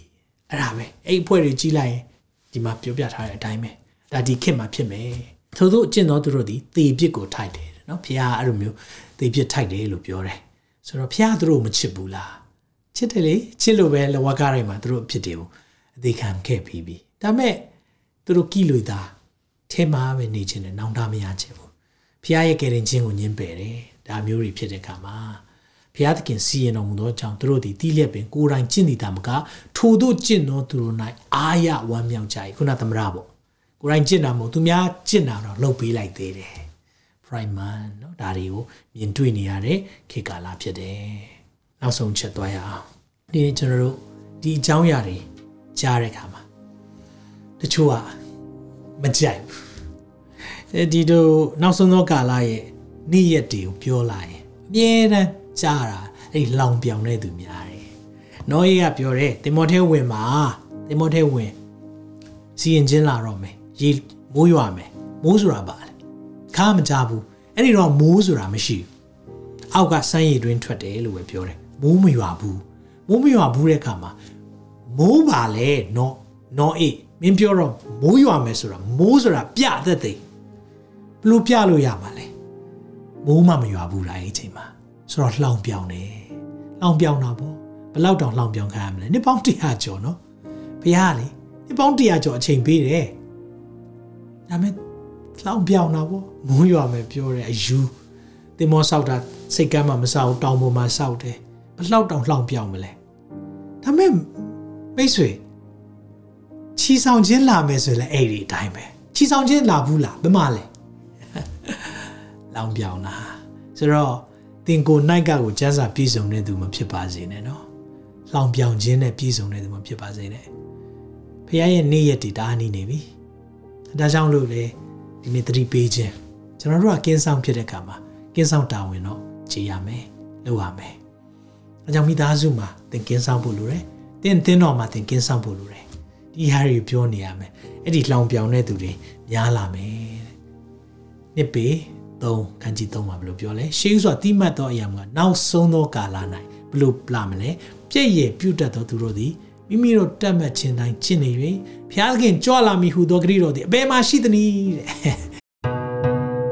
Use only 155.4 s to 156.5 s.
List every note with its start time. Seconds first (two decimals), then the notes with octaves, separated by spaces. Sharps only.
155.64 B2
156.04 B2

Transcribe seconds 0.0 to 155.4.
အဲ့ဒါပဲအဲ့အဖွဲတွေကြီးလိုက်ရင်ဒီမှာပြောပြထားတဲ့အတိုင်းပဲဒါဒီခေတ်မှာဖြစ်မယ်ထို့သောအကျင့်သောသူတို့သည်သေပြစ်ကိုထိုက်တယ်နော်ဖခင်အဲ့လိုမျိုးသေပြစ်ထိုက်တယ်လို့ပြောတယ်ဆိုတော့ဖခင်သူတို့မချစ်ဘူးလားချစ်တယ်လေချစ်လို့ပဲလဝကတိုင်းမှာသူတို့အဖြစ်တွေကိုအသေးခံခဲ့ပြီးပြီဒါမဲ့သူတို့ကိလို့သားထဲမှာပဲနေခြင်းနဲ့နောင်တမရခြင်းဘူးဖခင်ရဲ့ကယ်တင်ခြင်းကိုညှင်းပယ်တယ်ဒါမျိုးတွေဖြစ်တဲ့အခါမှာဖျားသခင်စီရင်တော်မူသောကြောင့်သူတို့သည်တီးလျက်ပင်ကိုယ်တိုင်ကျင့်နေတာမကထိုတို့ကျင့်သောသူတို့၌အာရဝမ်းမြောက်ကြ၏ခုနသမရပေါ့ကိုယ်တိုင်ကျင့်တာမဟုတ်သူများကျင့်တာတော့လှုပ်ပေးလိုက်သေးတယ် prime man เนาะဒါတွေကို မြင်တွေ့နေရတဲ့ခေတ်ကာလဖြစ်တယ်နောက်ဆုံးချက်သွားရအောင်ဒီနေ့ကျွန်တော်တို့ဒီအကြောင်းအရာတွေကြားတဲ့အခါမှာတချို့ကမကြိုက်ဘူးဒီတို့နောက်ဆုံးသောကာလရဲ့နေ့ရက်တွေကိုပြောလာရင်အမြဲတမ်းကြားတာအဲ့လောင်ပြောင်တဲ့သူများတယ်။နောယေကပြောတယ်တင်မောထဲဝင်မှာတင်မောထဲဝင်စီရင်ချင်းလာတော့မယ်ရေမိုးရွာမယ်မိုးဆိုတာပါလေခါမကြဘူးအဲ့ဒီတော့မိုးဆိုတာမရှိဘူးအောက်ကစမ်းရည်တွင်းထွက်တယ်လို့ပဲပြောတယ်မိုးမရွာဘူးမိုးမရွာဘူးတဲ့အခါမှာမိုးပါလေနော်နော်အေးမင်းပြောတော့မိုးရွာမယ်ဆိုတာမိုးဆိုတာပြသက်သိဘလို့ပြလို့ရမှာလဲမိုးမှမရွာဘူးလားအဲ့ချိန်မှာဆိုတော့လှောင်ပြောင်တယ်လှောင်ပြောင်တာပေါ့ ဘလောက်တောင်လှောင်ပြောင်ခံရမလဲနှစ်ပေါင်း100ကျော်နော် ဘုရားလေ နှစ်ပေါင်း100ကျော်အချိန်ပေးတယ် ဒါမဲ့လှောင်ပြောင်တာပေါ့မိုးရွာမယ်ပြောတယ်အယူတင်မောဆောက်တာစိတ်ကမ်းမှမဆောက်တောင်ပေါ်မှာဆောက်တယ်ဘလောက်တောင်လှောင်ပြောင်မလဲဒါမဲ့မိတ်ဆွေချီဆောင်ခြင်းလာမယ်ဆိုလည်းအဲ့ဒီအတိုင်းပဲချီဆောင်ခြင်းလာဘူးလားဘယ်မှာလဲလောင်ပြောင်တာဆိုတော့တင်ကိုနိုင်ကကိုကျန်းစာပြည့်စုံတဲ့သူမဖြစ်ပါစေနဲ့နော်။လောင်ပြောင်ခြင်းနဲ့ပြည့်စုံတဲ့သူမဖြစ်ပါစေနဲ့။ဖခင်ရဲ့နေ့ရက်တည်တားနေနေပြီ။ဒါကြောင့်လို့လေဒီနေ့သတိပေးခြင်းကျွန်တော်တို့ကကင်းဆောင်ဖြစ်တဲ့အခါမှာကင်းဆောင်တာဝန်တော့ကြည်ရမယ်။လုပ်ရမယ်။အဲကြောင့်မိသားစုမှာသင်ကင်းဆောင်ဖို့လိုတယ်။သင်သင်တော်မှာသင်ကင်းဆောင်ဖို့လိုတယ်။ဒီဟာတွေပြောနေရမယ်အဲ့ဒီလောင်ပြောင်တဲ့သူတွေများလာမယ်တဲ့နှစ်ပေ 3ခန်းကြီး3မှာဘယ်လိုပြောလဲရှေးဥစွာတိမှတ်သောအရာမှာနောက်ဆုံးသောကာလ၌ ဘယ်လိုပလာမလဲပြည့်ရပြုတ်တတ်သောသူတို့သည်မိမိတို့တတ်မှတ်ခြင်းတိုင်းကျင့်နေ၍ဘုရားသခင်ကြွလာမည်ဟုသောဂရိတော်သည်အဘယ်မှာရှိသနည်းတဲ့